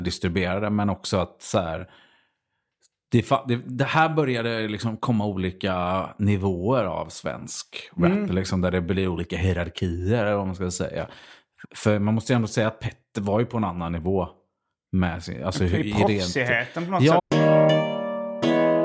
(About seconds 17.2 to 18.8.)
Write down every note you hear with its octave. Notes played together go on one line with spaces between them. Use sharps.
D#3 G3 A#3 C#5
D5
E3 G#3 B3 C#5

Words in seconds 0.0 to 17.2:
distribuerade, men också att så här, det, det, det, här började liksom komma olika nivåer av svensk rap, mm. liksom, där det blir olika hierarkier, eller vad man ska säga. För man måste ju ändå säga att Petter var ju på en annan nivå. Med sin, alltså, I proffsigheten på något ja, sätt.